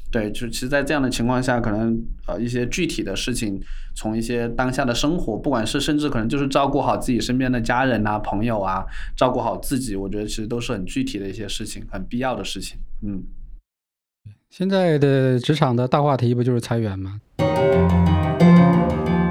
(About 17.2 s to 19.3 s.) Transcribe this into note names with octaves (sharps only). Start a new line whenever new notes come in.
D#3 C#5
C3
F2
F2
D#3
C3
F3 C5
C#3
D#2
D#2
F3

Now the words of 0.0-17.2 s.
对，就其实，在这样的情况下，可能呃一些具体的事情，从一些当下的生活，不管是甚至可能就是照顾好自己身边的家人啊、朋友啊，照顾好自己，我觉得其实都是很具体的一些事情，很必要的事情。嗯，现在的职场的大话题不就是裁员嘛？